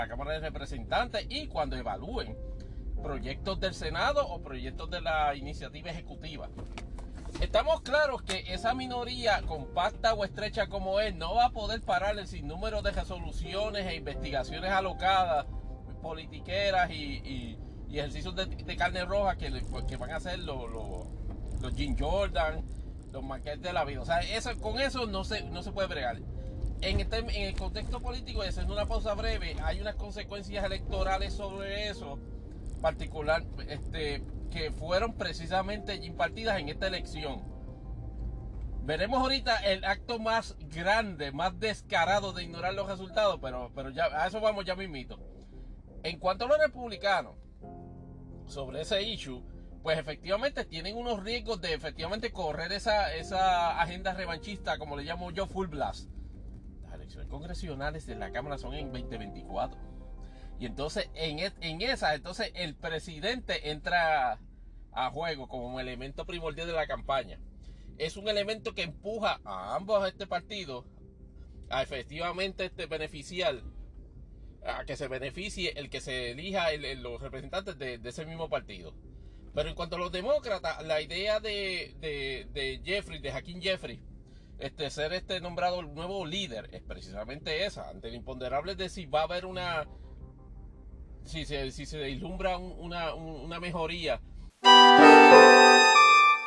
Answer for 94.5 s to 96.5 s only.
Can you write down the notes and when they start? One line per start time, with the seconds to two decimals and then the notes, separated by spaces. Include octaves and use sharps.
94.65 B3 G4 B5
94.99 D4 A4 A#4 D#5
95.31 A4 B4 C5 A5 D#6
95.95 D6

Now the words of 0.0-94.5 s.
la Cámara de Representantes y cuando evalúen proyectos del Senado o proyectos de la iniciativa ejecutiva. Estamos claros que esa minoría compacta o estrecha como es no va a poder parar el sinnúmero de resoluciones e investigaciones alocadas, politiqueras y, y ejercicios de, carne roja que, que, van a hacer los, los, Jim Jordan, los maquetes de la vida. O sea, eso, con eso no se, no se puede bregar. En, este, en el contexto político, y haciendo una pausa breve, hay unas consecuencias electorales sobre eso, particular, este, que fueron precisamente impartidas en esta elección. Veremos ahorita el acto más grande, más descarado de ignorar los resultados, pero, pero ya a eso vamos ya mismito. En cuanto a los republicanos, sobre ese issue, pues efectivamente tienen unos riesgos de efectivamente correr esa, esa agenda revanchista, como le llamo yo, full blast. Las elecciones congresionales de la Cámara son en 2024. Y entonces en, e, en esa, entonces el presidente entra a juego como elemento primordial de la campaña. Es un elemento que empuja a ambos este partido a efectivamente este beneficiar, a que se beneficie el que se elija los representantes de, ese mismo partido. Pero en cuanto a los demócratas, la idea de, de, Jeffrey, de Hakeem Jeffrey, este, ser este nombrado el nuevo líder, es precisamente esa, ante el imponderable de si va a haber una, si se, si se vislumbra una, una mejoría